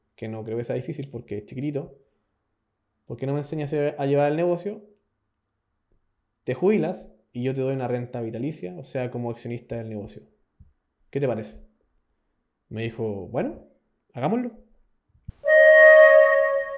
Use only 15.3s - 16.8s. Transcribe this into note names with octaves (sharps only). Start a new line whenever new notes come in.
C#5 D#5